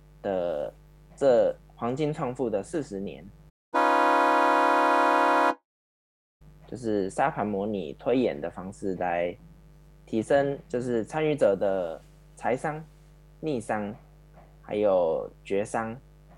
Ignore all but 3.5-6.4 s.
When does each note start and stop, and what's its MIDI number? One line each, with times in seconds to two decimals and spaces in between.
3.74 5.50 61
3.74 5.50 63
3.74 5.50 65
3.74 5.50 71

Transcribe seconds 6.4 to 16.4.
就是沙盘模拟推演的方式来提升，就是参与者的。财商、逆商，还有绝商、